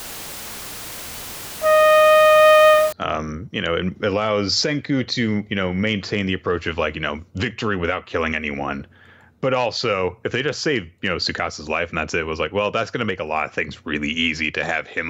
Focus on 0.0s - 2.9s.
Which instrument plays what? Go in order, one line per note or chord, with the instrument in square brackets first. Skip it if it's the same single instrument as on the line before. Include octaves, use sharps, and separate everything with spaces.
[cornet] D#5